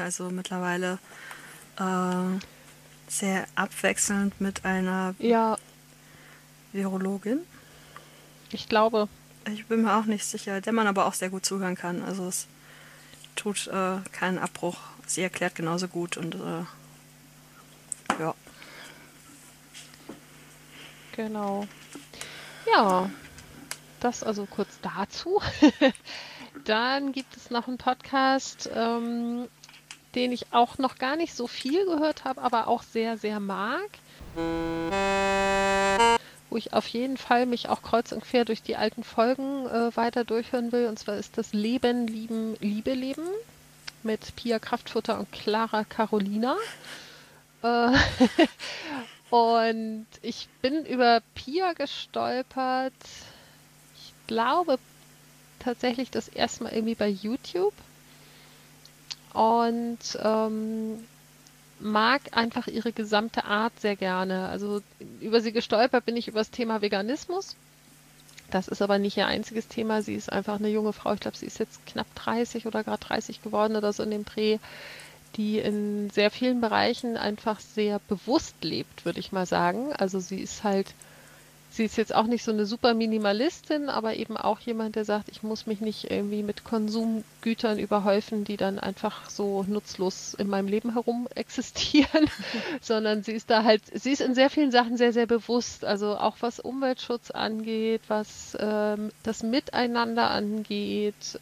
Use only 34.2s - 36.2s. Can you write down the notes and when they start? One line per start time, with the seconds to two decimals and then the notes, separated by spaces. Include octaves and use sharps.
34.36 E3
34.90 G3
35.98 A#3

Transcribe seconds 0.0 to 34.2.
Also mittlerweile äh, sehr abwechselnd mit einer ja. Virologin. Ich glaube. Ich bin mir auch nicht sicher, der man aber auch sehr gut zuhören kann. Also es tut äh, keinen Abbruch. Sie erklärt genauso gut und äh, ja. Genau. Ja, das also kurz dazu. Dann gibt es noch einen Podcast, ähm, den ich auch noch gar nicht so viel gehört habe, aber auch sehr, sehr mag